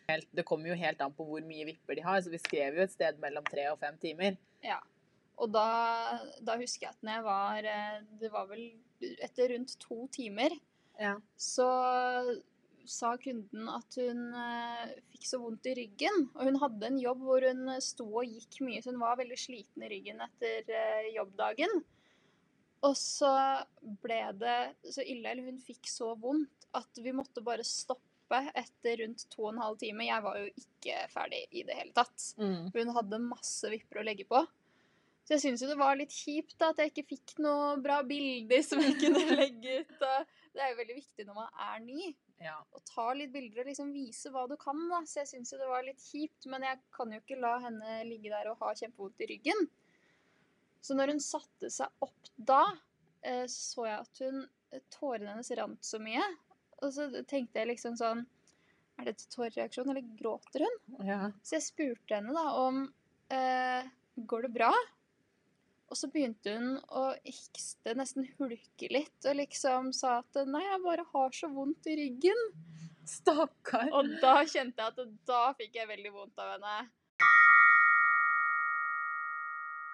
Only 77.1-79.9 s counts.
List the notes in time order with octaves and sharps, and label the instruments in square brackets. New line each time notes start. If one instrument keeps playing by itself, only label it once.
[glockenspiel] D6 D#6 F6 A#6 B6 C#7